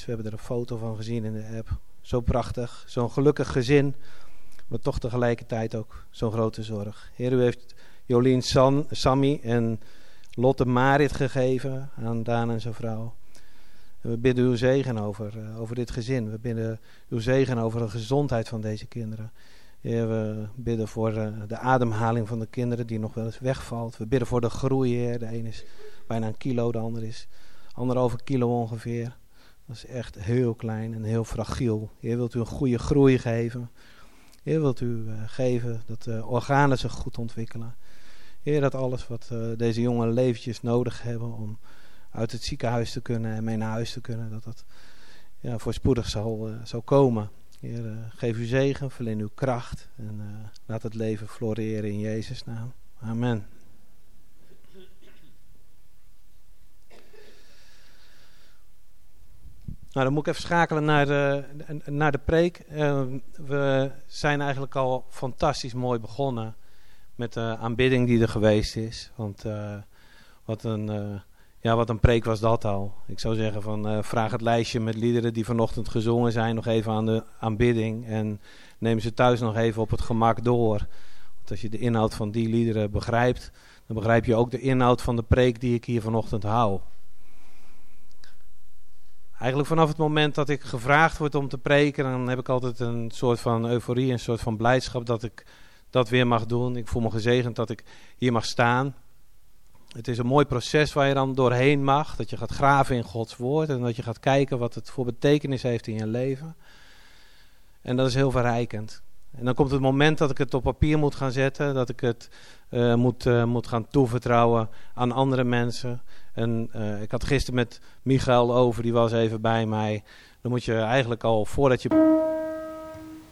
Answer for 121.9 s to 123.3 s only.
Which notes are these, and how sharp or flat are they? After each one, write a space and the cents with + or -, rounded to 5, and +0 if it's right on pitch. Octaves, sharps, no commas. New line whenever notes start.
D#4 +30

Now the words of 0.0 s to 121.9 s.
we hebben er een foto van gezien in de app, zo prachtig, zo'n gelukkig gezin, maar toch tegelijkertijd ook zo'n grote zorg. Heer, u heeft Jolien San, Sammy en Lotte Marit gegeven aan Daan en zijn vrouw. We bidden uw zegen over, uh, over dit gezin. We bidden uw zegen over de gezondheid van deze kinderen. Heer, we bidden voor uh, de ademhaling van de kinderen die nog wel eens wegvalt. We bidden voor de groei, Heer. De een is bijna een kilo, de ander is anderhalve kilo ongeveer. Dat is echt heel klein en heel fragiel. Heer, wilt u een goede groei geven. Heer, wilt u uh, geven dat de organen zich goed ontwikkelen. Heer, dat alles wat deze jonge leventjes nodig hebben om uit het ziekenhuis te kunnen en mee naar huis te kunnen. Dat dat ja, voorspoedig zal, zal komen. Heer, uh, geef u zegen, verleen uw kracht en uh, laat het leven floreren in Jezus' naam. Amen. Nou, dan moet ik even schakelen naar de, naar de preek. we zijn eigenlijk al fantastisch mooi begonnen met de aanbidding die er geweest is. Want wat een ja, wat een preek was dat al. Ik zou zeggen van uh, vraag het lijstje met liederen die vanochtend gezongen zijn nog even aan de aanbidding. En neem ze thuis nog even op het gemak door. Want als je de inhoud van die liederen begrijpt, dan begrijp je ook de inhoud van de preek die ik hier vanochtend hou. Eigenlijk vanaf het moment dat ik gevraagd word om te preken, dan heb ik altijd een soort van euforie, een soort van blijdschap dat ik dat weer mag doen. Ik voel me gezegend dat ik hier mag staan. Het is een mooi proces waar je dan doorheen mag. Dat je gaat graven in Gods woord. En dat je gaat kijken wat het voor betekenis heeft in je leven. En dat is heel verrijkend. En dan komt het moment dat ik het op papier moet gaan zetten. Dat ik het uh, moet, uh, moet gaan toevertrouwen aan andere mensen. En uh, ik had gisteren met Michael over, die was even bij mij. Dan moet je eigenlijk al voordat je